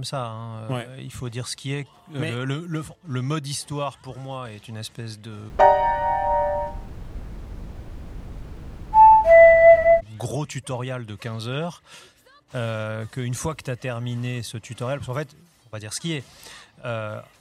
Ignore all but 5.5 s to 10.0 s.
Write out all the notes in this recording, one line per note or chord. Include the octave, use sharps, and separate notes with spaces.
D5 D#5 F#5 G5 A#5
A5
E5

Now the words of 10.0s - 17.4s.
gros tutoriel de 15 heures. Euh, Qu'une fois que tu as terminé ce tutoriel, parce qu'en fait, dire ce qui est. Euh,